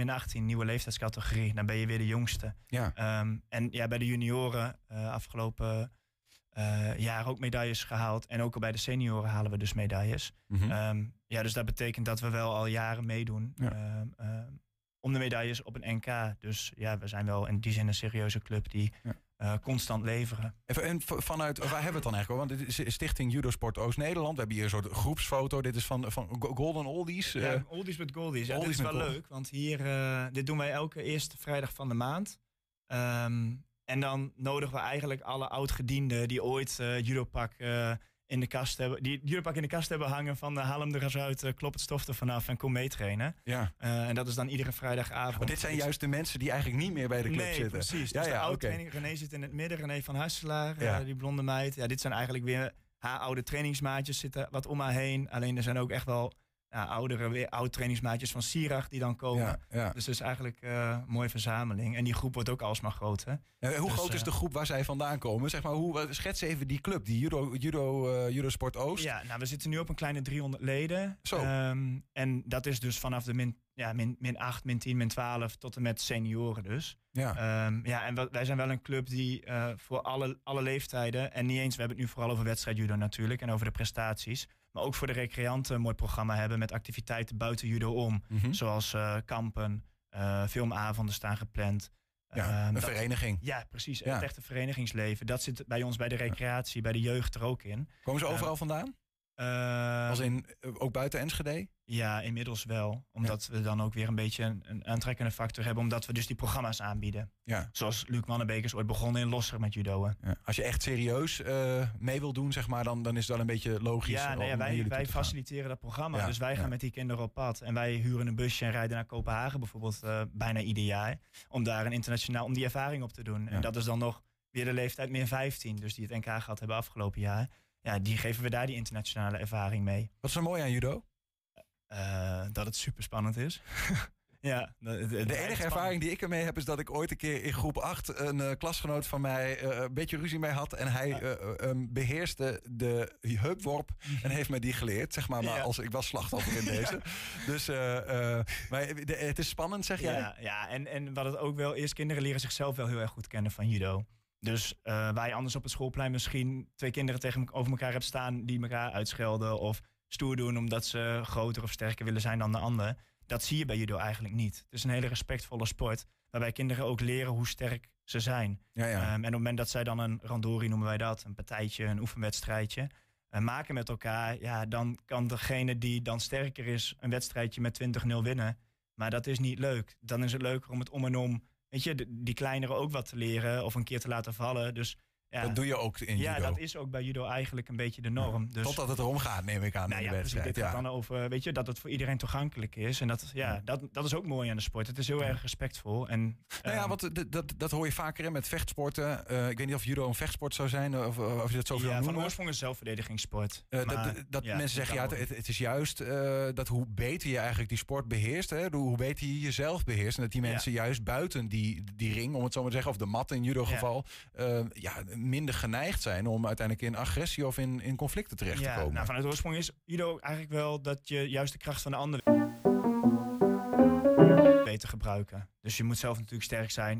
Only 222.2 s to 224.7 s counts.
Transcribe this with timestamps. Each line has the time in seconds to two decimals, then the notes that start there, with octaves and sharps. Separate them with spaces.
222.27 A#2 D4
222.65 G3 B3
222.84 A#3
223.03 A#2 B3
223.41 G3 B3
223.73 B3
223.79 E2 C4
224.05 C#4
224.17 C#3 E3 G3
224.30 C#4
224.37 D4
224.45 C#4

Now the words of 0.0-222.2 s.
min 18, nieuwe leeftijdscategorie. Dan ben je weer de jongste. Ja. Ehm, en ja, bij de junioren uh, afgelopen uh, jaar ook medailles gehaald. En ook al bij de senioren halen we dus medailles. Mhm. Mm -hmm. um, ja, dus dat betekent dat we wel al jaren meedoen. Ja. Om de medailles op een NK. Dus ja, we zijn wel in die zin een serieuze club die ja. Uh, constant leveren. Even, en vanuit, waar hebben we het dan eigenlijk over? Want dit is Stichting Judosport Oost-Nederland. We hebben hier een soort groepsfoto. Dit is van, van Golden Oldies. Ja, uh, Oldies met Goldies. Ja, oldies dit is wel gold. leuk, want hier, uh, dit doen wij elke eerste vrijdag van de maand. Um, en dan nodigen we eigenlijk alle oud-gedienden die ooit uh, judopak uh, in de kast hebben, die judopak in de kast hebben hangen van uh, haal hem er eens uit, uh, klop het stof er vanaf en kom meetrainen. Ja. Uh, en dat is dan iedere vrijdagavond. Maar dit zijn juist de mensen die eigenlijk niet meer bij de club nee, zitten. precies. Ja, dus ja, de oude okay. training, René zit in het midden, René van Hasselaar, ja. die blonde meid. Ja, dit zijn eigenlijk weer haar oude trainingsmaatjes zitten wat om haar heen. Alleen er zijn ook echt wel ja, oudere, weer oud trainingsmaatjes van Sirach die dan komen. Ja, ja. Dus het is eigenlijk eh, een mooie verzameling. En die groep wordt ook alsmaar groter. En hoe Dus, groot is eh, de groep waar zij vandaan komen? Zeg maar, hoe, schets even die club, die Judo, judo, eh, judo Sport Oost. Ja, nou, we zitten nu op een kleine 300 leden. Zo. Ehm, en dat is dus vanaf de min, ja, min, min 8, min 10, min 12 tot en met senioren dus. Ja. Ehm, ja, en wij zijn wel een club die eh, voor alle, alle leeftijden... en niet eens, we hebben het nu vooral over wedstrijd judo natuurlijk... en over de prestaties... maar ook voor de recreanten een mooi programma hebben... met activiteiten buiten judo om. Mhm. Zoals eh, kampen, eh, filmavonden staan gepland. Ja, Ehm, een dat- vereniging. Ja, precies. Ja. Het echte verenigingsleven. Dat zit bij ons bij de recreatie, bij de jeugd er ook in. Komen ze Eh, overal vandaan? Eh, Als in, eh, ook buiten Enschede? ja, inmiddels wel. Omdat we dan ook weer een beetje een, een aantrekkende factor hebben. Omdat we dus die programma's aanbieden. Ja. Zoals Luc Mannenbeek is ooit begonnen in Losser met judoën. Ja. Als je echt serieus eh, mee wil doen, zeg maar, dan, dan is het wel een beetje logisch. Ja, wij, wij gaan. faciliteren dat programma. Dus wij gaan met die kinderen op pad. En wij huren een busje en rijden naar Kopenhagen bijvoorbeeld bijna ieder jaar. Om daar een internationaal, om die ervaring op te doen. En dat is dan nog weer de leeftijd meer 15. Dus die het NK gehad hebben afgelopen jaar. Ja, die geven we daar die internationale ervaring mee. Wat is er mooi aan judo? Eh, dat het super spannend is. ja, de, De enige ervaring die ik ermee heb is dat ik ooit een keer in groep 8 een eh, klasgenoot van mij eh, een beetje ruzie mee had. En hij eh, um, beheerste de heupworp en heeft mij die geleerd. Zeg maar, maar Ja. als ik was slachtoffer in deze. Dus maar de- het is spannend, zeg jij? Ja, ja en, en wat het ook wel is, kinderen leren zichzelf wel heel erg goed kennen van judo. Dus eh waar je anders op het schoolplein misschien twee kinderen tegen, over elkaar hebt staan die elkaar uitschelden of stoer doen omdat ze groter of sterker willen zijn dan de ander. Dat zie je bij judo eigenlijk niet. Het is een hele respectvolle sport waarbij kinderen ook leren hoe sterk ze zijn. Ja, ja. Ehm, en op het moment dat zij dan een randori noemen wij dat, een partijtje, een oefenwedstrijdje, eh, maken met elkaar, ja, dan kan degene die dan sterker is een wedstrijdje met 20-0 winnen. Maar dat is niet leuk. Dan is het leuker om het om en om, weet je, die kleinere ook wat te leren of een keer te laten vallen. Dus ja, Dat doe je ook in ja, judo. dat is ook bij judo eigenlijk een beetje de norm. Dus, Totdat het erom gaat, neem ik aan, nou in ja, de precies. wedstrijd. Dit gaat Ja. dan over, weet je, dat het voor iedereen toegankelijk is. En dat, ja, dat, dat is ook mooi aan de sport. Het is heel erg respectvol. En, Nou ja, ehm, want dat, dat, hoor je vaker hè, met vechtsporten. Eh, ik weet niet of judo een vechtsport zou zijn, of, of je dat zo ja, van oorsprong is zelfverdedigingssport. Eh, Maar, dat dat ja, mensen zeggen, ja, het, is juist eh, dat hoe beter je eigenlijk die sport beheerst, hè, hoe beter je jezelf beheerst. En dat die Ja. mensen juist buiten die, die ring, om het zo maar te zeggen, of de mat in judo geval, eh, ja, minder geneigd zijn om uiteindelijk in agressie of in, in conflicten terecht ja, te komen. Nou, vanuit oorsprong is judo eigenlijk wel dat je juist de kracht van de ander